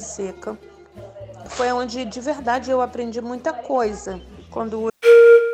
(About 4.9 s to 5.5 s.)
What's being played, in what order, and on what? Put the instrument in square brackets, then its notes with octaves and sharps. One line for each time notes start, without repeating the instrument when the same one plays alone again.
[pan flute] A#4